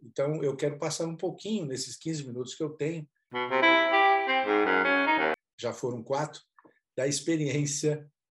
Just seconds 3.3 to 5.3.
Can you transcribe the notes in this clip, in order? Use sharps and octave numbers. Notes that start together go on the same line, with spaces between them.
B2
C3
E4
G4
C4
G#2
F#2
C#4
D#4
D#2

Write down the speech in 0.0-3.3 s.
Então, eu quero passar um pouquinho, nesses 15 minutos que eu tenho,